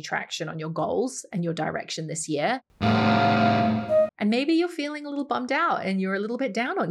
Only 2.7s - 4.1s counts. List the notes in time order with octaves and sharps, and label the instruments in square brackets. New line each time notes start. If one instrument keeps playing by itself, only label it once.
[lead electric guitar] A2 G3 [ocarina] F5
[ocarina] D#5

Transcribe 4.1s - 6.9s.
And maybe you're feeling a little bummed out and you're a little bit down on